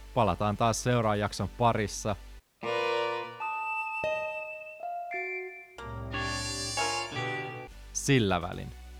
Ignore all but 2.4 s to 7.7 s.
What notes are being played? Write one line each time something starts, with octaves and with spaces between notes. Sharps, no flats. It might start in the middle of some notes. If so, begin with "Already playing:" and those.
A#2 A#4 B4 D5
A5 D#6 E7
D#5
E5 F5
F#4 A6 C7 D7
C2 A2 A#3
D4 G4 C#5 D5
F4 A#4 C#5 E5 G#5
B2 D3 G4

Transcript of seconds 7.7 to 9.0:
Sillä välin.